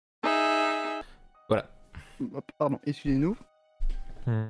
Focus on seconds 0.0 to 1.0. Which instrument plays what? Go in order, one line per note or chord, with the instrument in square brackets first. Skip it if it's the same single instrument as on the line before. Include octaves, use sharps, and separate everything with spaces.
[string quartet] D#4 G#4 E5